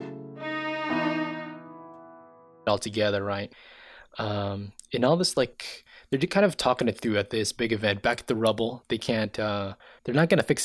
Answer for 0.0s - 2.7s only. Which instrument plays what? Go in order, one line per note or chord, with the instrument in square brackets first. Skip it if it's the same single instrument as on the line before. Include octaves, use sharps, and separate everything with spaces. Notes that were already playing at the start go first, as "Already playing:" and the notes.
Already playing: [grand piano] C#3 F#3 A3 E4
[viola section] D#4
[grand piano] E3 B3 E4